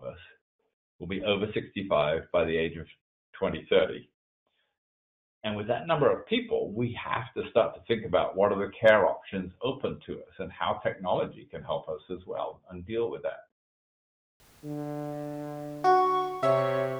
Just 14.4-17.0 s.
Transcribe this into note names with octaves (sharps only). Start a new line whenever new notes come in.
D3
F#4 C#6
C3 C#5 E5